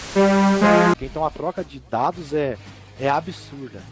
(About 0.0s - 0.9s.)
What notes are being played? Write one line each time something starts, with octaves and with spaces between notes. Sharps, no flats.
G3
F3 G#3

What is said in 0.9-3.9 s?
o que, então a troca de dados é, é absurda.